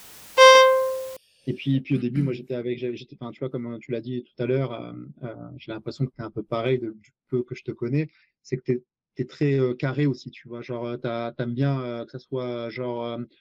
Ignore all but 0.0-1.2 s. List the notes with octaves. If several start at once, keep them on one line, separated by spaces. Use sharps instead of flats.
C5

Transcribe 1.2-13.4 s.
Et puis, puis au début, moi, j'étais avec, j'étais, enfin, tu vois, comme tu l'as dit tout à l'heure, euh, euh, j'ai l'impression que tu es un peu pareil de, du peu que je te connais. C'est que tu es, très euh, carré aussi, tu vois. Genre, t'aimes bien que ça soit, genre,